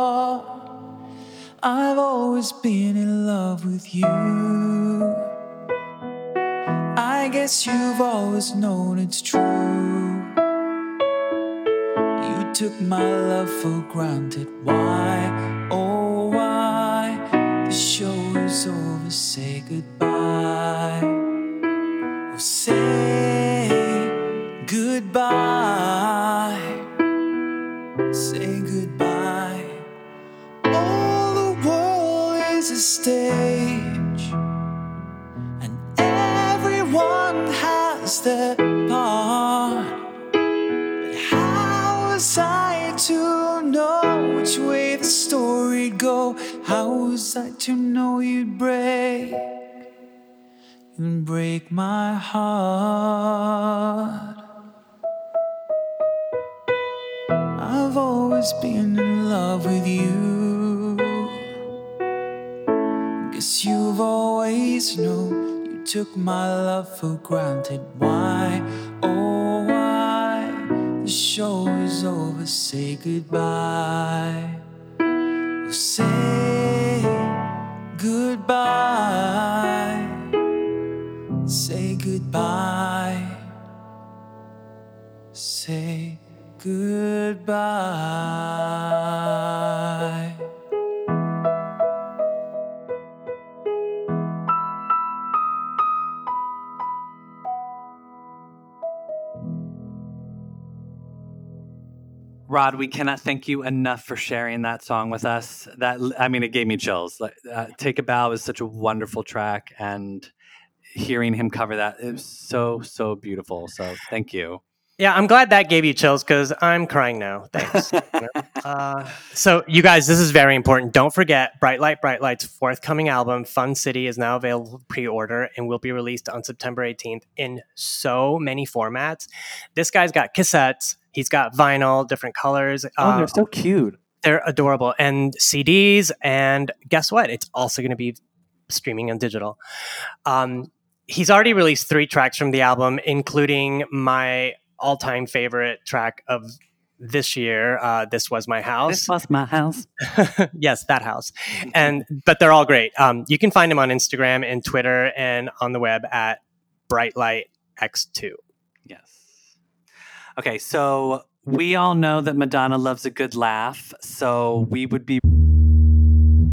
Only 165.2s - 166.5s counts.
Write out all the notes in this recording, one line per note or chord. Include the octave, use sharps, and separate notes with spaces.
D#2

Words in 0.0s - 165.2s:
I've always been in love with you. I guess you've always known it's true. Took my love for granted. Why, oh, why? The show is over. Say goodbye. I to know you'd break? You'd break my heart. I've always been in love with you. Guess you've always known you took my love for granted. Why, oh, why? The show is over. Say goodbye. Oh, say goodbye. Say goodbye. Say goodbye. Rod, we cannot thank you enough for sharing that song with us. That I mean, it gave me chills. Uh, "Take a Bow" is such a wonderful track, and hearing him cover that is so so beautiful. So thank you. Yeah, I'm glad that gave you chills because I'm crying now. Thanks. uh, so, you guys, this is very important. Don't forget Bright Light, Bright Light's forthcoming album, Fun City, is now available pre order and will be released on September 18th in so many formats. This guy's got cassettes, he's got vinyl, different colors. Oh, they're so cute. They're adorable. And CDs. And guess what? It's also going to be streaming on digital. Um, he's already released three tracks from the album, including my all time favorite track of this year. Uh, this was my house. This was my house. yes, that house. And but they're all great. Um, you can find him on Instagram and Twitter and on the web at Brightlight X2. Okay, so we all know that Madonna loves a good laugh, so we would be